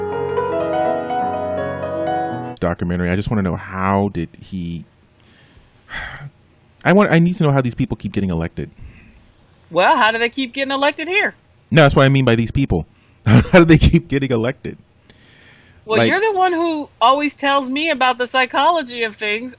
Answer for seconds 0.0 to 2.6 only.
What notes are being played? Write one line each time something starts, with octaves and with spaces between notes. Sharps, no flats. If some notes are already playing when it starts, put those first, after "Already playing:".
Already playing: F#2 G#4 A#4
C#3 A#4
A#4
B4
E3 E5
D#5
F#5
B3 E5
F#5
F#2
D#5
C#3 C#5
D#5
E3
F#5
B2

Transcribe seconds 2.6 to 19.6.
a documentary. I just want to know how did he. I want. I need to know how these people keep getting elected. well how do they keep getting elected here No, that's what I mean by these people. how do they keep getting elected? well Like- you're the one who always tells me about the psychology of things